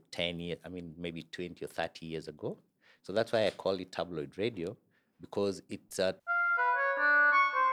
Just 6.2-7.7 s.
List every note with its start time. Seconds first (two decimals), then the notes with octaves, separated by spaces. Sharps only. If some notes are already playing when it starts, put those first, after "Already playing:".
6.28 F5
6.58 B4
6.76 C#5
6.98 D4
7.33 C#6
7.55 C5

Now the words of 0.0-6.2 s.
10 years, I mean, maybe 20 or 30 years ago. So that's why I call it tabloid radio because it uh,